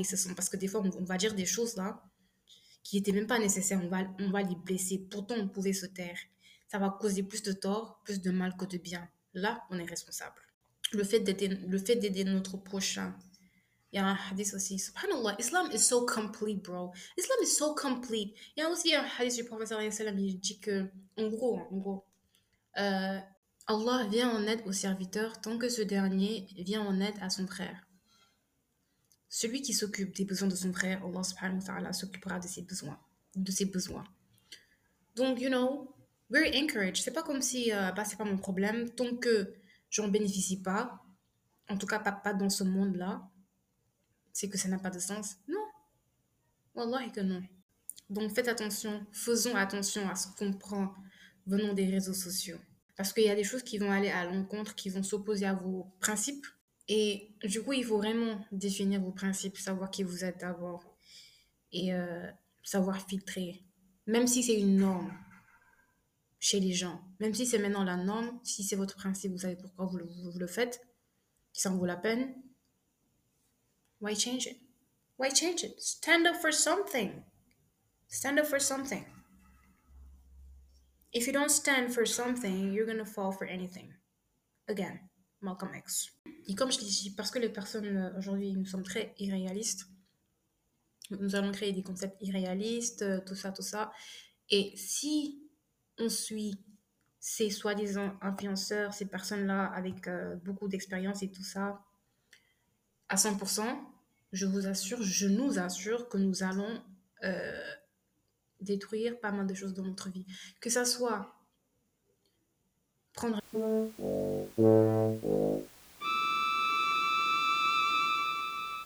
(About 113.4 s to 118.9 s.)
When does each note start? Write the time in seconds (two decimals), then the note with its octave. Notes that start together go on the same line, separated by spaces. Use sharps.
113.54 A3
113.99 G1
114.58 A2
115.22 G#1
116.02 D6 E6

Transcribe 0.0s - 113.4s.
ils se sentent. Parce que des fois, on va dire des choses là qui n'étaient même pas nécessaires. On va, on va les blesser. Pourtant, on pouvait se taire. Ça va causer plus de tort, plus de mal que de bien. Là, on est responsable. le fait d'aider, notre prochain. Il y a un hadith aussi. Subhanallah, Islam is so complete, bro. Islam is so complete. Il y a aussi un hadith du prophète sallam, il dit que, en gros, en gros, euh, Allah vient en aide au serviteur tant que ce dernier vient en aide à son frère. Celui qui s'occupe des besoins de son frère, Allah subhanahu wa s'occupera de ses besoins, de ses besoins. Donc, you know, we're encouraged. C'est pas comme si, euh, bah, c'est pas mon problème. Tant que j'en bénéficie pas, en tout cas pas, pas dans ce monde-là, c'est que ça n'a pas de sens. Non. Wallahi que non. Donc faites attention, faisons attention à ce qu'on prend venant des réseaux sociaux. Parce qu'il y a des choses qui vont aller à l'encontre, qui vont s'opposer à vos principes. Et du coup, il faut vraiment définir vos principes, savoir qui vous êtes d'abord. Et euh, savoir filtrer. Même si c'est une norme chez les gens. Même si c'est maintenant la norme, si c'est votre principe, vous savez pourquoi vous le, vous le faites, ça en vaut la peine, why change it? Why change it? Stand up for something. Stand up for something. If you don't stand for something, you're gonna fall for anything. Again, Malcolm X. Et comme je l'ai dit, parce que les personnes euh, aujourd'hui, nous sommes très irréalistes, nous allons créer des concepts irréalistes, euh, tout ça, tout ça. Et si on suit ces soi-disant influenceurs, ces personnes-là avec euh, beaucoup d'expérience et tout ça, à 100%, je vous assure, je nous assure que nous allons détruire pas mal de choses dans notre vie. Que ça soit prendre